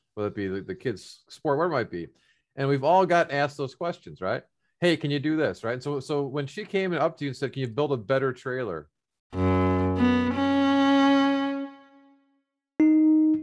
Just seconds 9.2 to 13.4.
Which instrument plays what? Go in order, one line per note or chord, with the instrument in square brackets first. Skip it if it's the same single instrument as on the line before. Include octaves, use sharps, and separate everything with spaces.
[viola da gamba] F#2
B3
C#4
[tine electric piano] D#4